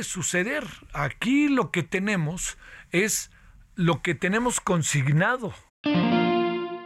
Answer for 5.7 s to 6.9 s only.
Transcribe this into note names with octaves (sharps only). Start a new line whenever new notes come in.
D4
F3
A#3
F4